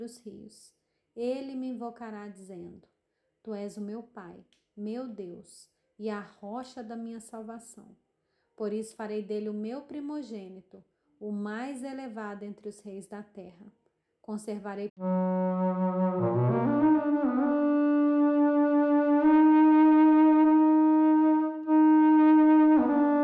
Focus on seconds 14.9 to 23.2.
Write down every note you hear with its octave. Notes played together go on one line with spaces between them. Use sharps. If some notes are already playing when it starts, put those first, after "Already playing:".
F#3
A#2
B2
A#3
D4
D#4
D4
D4
B3
D4
D#4
D#4
D#4
B3
D4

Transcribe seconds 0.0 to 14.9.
os rios. Ele me invocará, dizendo: Tu és o meu Pai, meu Deus, e a rocha da minha salvação. Por isso farei dele o meu primogênito, o mais elevado entre os reis da terra. Conservarei